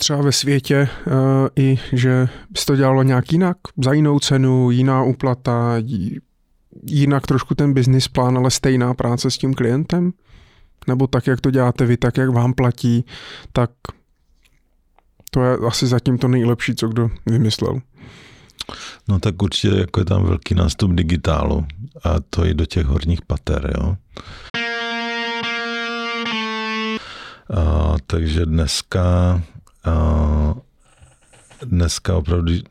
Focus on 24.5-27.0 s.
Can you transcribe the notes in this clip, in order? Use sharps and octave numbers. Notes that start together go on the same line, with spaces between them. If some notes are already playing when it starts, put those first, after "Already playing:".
A#3
A#3
A#3
A3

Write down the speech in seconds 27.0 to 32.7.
A, takže dneska a, dneska opravdu,